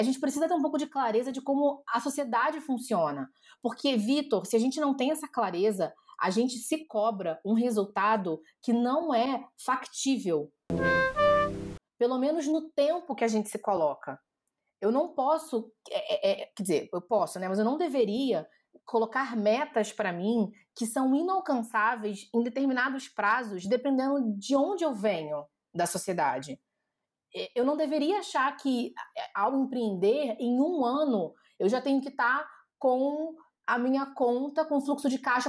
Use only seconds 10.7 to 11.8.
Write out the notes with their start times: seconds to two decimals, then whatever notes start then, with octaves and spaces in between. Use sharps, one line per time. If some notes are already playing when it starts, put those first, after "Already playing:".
Already playing: F2 C#3 E3
10.81 C5
11.17 G2 E3 D5